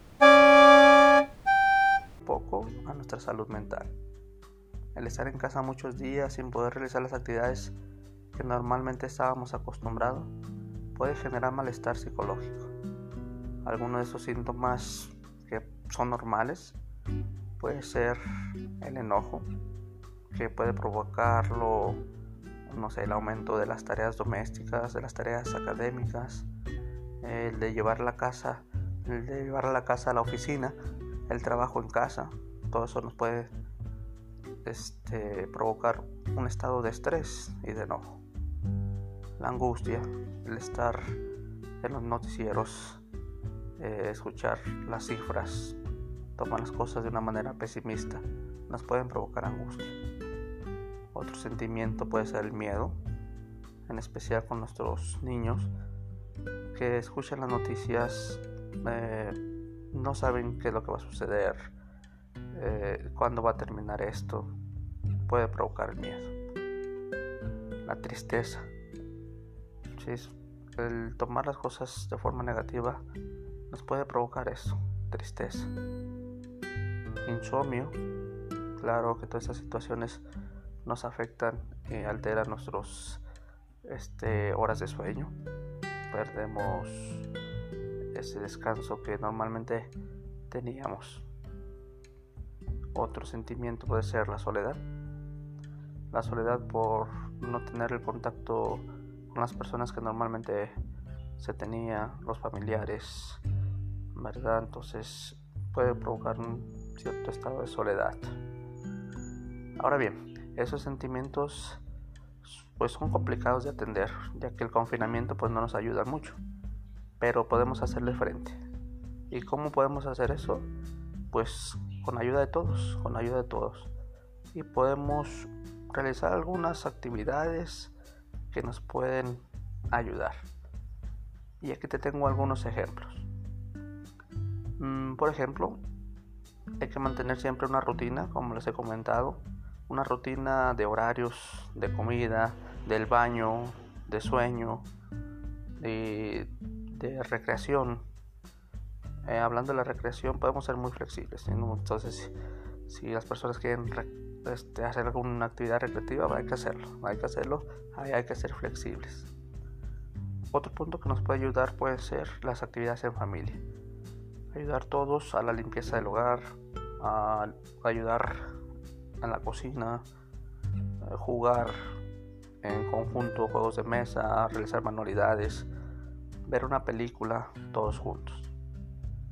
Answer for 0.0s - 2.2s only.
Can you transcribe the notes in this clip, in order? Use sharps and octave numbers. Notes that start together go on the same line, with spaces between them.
C#4 D5 G#5 D6
G5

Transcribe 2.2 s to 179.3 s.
poco a nuestra salud mental. El estar en casa muchos días sin poder realizar las actividades que normalmente estábamos acostumbrados puede generar malestar psicológico. Algunos de esos síntomas que son normales puede ser el enojo, que puede provocarlo, no sé, el aumento de las tareas domésticas, de las tareas académicas, el de llevar la casa el de llevar a la casa a la oficina, el trabajo en casa, todo eso nos puede este, provocar un estado de estrés y de enojo. La angustia, el estar en los noticieros, eh, escuchar las cifras, tomar las cosas de una manera pesimista, nos pueden provocar angustia. Otro sentimiento puede ser el miedo, en especial con nuestros niños que escuchan las noticias no saben qué es lo que va a suceder, eh, cuándo va a terminar esto, puede provocar el miedo. La tristeza. el tomar las cosas de forma negativa nos puede provocar eso, tristeza. Insomnio. Claro que todas estas situaciones nos afectan y alteran nuestras este, horas de sueño. Perdemos ese descanso que normalmente teníamos. Otro sentimiento puede ser la soledad. La soledad por no tener el contacto con las personas que normalmente se tenía, los familiares, ¿verdad? Entonces puede provocar un cierto estado de soledad. Ahora bien, esos sentimientos pues son complicados de atender, ya que el confinamiento pues no nos ayuda mucho pero podemos hacerle frente. ¿Y cómo podemos hacer eso? Pues con ayuda de todos, con ayuda de todos. Y podemos realizar algunas actividades que nos pueden ayudar. Y aquí te tengo algunos ejemplos. Mm, por ejemplo, hay que mantener siempre una rutina, como les he comentado, una rutina de horarios, de comida, del baño, de sueño, de recreación, eh, hablando de la recreación, podemos ser muy flexibles. Entonces, si, las personas quieren este, hacer alguna actividad recreativa, hay que hacerlo. Hay que hacerlo, hay que ser flexibles. Otro punto que nos puede ayudar puede ser las actividades en familia. Ayudar todos a la limpieza del hogar, a ayudar en la cocina, jugar en conjunto juegos de mesa, realizar manualidades, ver una película todos juntos.